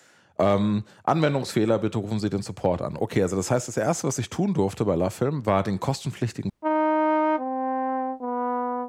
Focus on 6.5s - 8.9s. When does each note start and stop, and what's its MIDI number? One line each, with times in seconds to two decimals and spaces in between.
6.64 7.34 63
7.39 8.12 60
8.21 8.83 59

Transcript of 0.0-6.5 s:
Ähm, Anwendungsfehler, bitte rufen Sie den Support an. Okay, also das heißt, das erste, was ich tun durfte bei LaFilm, war den kostenpflichtigen